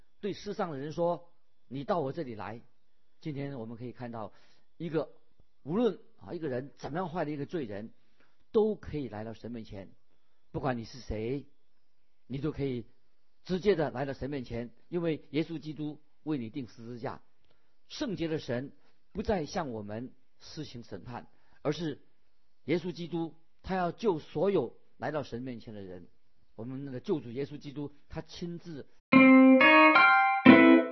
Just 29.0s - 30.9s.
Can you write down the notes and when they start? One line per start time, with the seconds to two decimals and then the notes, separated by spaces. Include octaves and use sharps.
29.13 C4
29.61 D#4 C#5
29.95 G5 C6 F6
30.46 C4 E4 A4 B4 E5